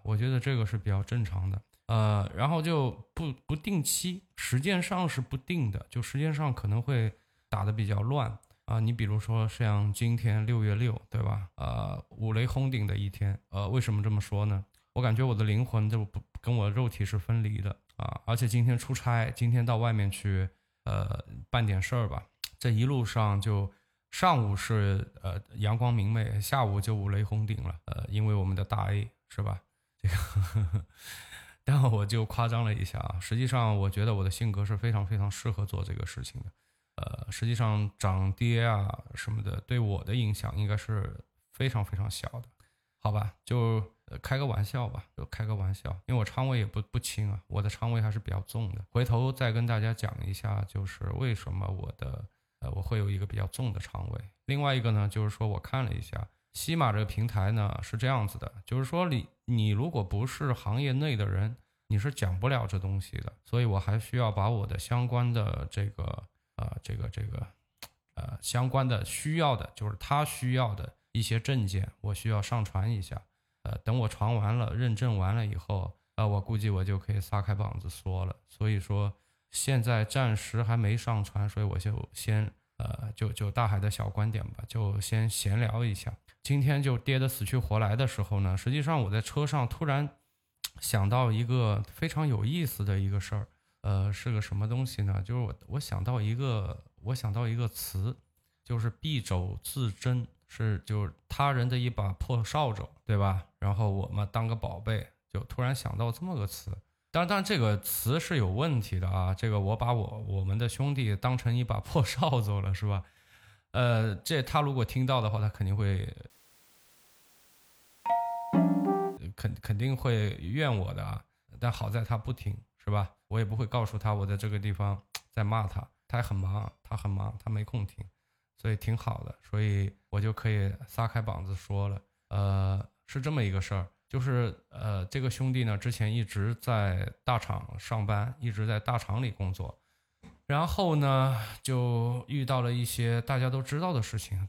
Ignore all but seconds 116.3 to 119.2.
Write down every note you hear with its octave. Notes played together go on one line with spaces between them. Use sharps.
F5 A#5
F3 G3 C#4 D4 E5
G4